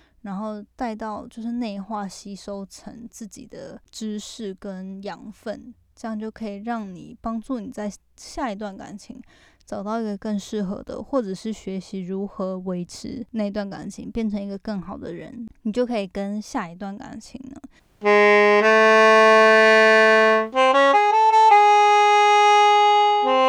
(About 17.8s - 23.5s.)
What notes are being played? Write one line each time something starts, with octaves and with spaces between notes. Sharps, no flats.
G#3
A3
C4
C#4
G#4
A4
A4
G#4
C4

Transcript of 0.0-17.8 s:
然后带到就是内化吸收成自己的知识跟养分，这样就可以让你帮助你在下一段感情。找到一个更适合的，或者是学习如何维持那段感情，变成一个更好的人，你就可以跟下一段感情呢